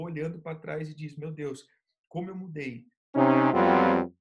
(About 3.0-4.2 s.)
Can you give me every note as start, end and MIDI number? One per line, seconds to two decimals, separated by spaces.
3.16 3.53 48
3.16 3.53 61
3.16 3.53 63
3.54 4.00 41
3.54 4.00 54
3.54 4.00 55
3.54 4.00 59
3.54 4.00 60
3.54 4.00 65